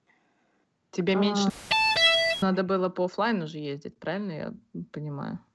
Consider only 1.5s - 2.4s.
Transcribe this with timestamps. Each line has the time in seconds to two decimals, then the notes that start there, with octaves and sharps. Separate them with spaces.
1.72 A5
1.97 E5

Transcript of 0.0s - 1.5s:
Тебе меньше а.